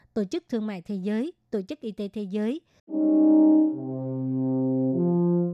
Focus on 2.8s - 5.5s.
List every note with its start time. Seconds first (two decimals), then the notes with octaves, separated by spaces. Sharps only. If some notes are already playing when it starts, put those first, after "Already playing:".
2.90 G3 G#3 C#4 D#4
3.75 C3
4.93 F3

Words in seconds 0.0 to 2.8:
Tổ chức Thương mại Thế giới, Tổ chức Y tế Thế giới